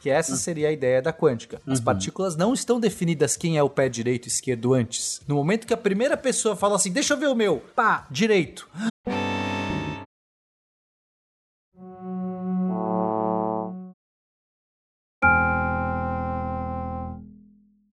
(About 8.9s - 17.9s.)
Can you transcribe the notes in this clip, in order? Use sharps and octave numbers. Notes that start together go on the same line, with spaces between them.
G2 C3 G3 B3 C#4 D#4 A4
D2 D#3
F#3
A2
E1 C4 G#5 F6 D7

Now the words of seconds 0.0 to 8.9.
Que essa seria a ideia da quântica. As uhum. partículas não estão definidas quem é o pé direito e esquerdo antes. No momento que a primeira pessoa fala assim: "Deixa eu ver o meu", pá, direito.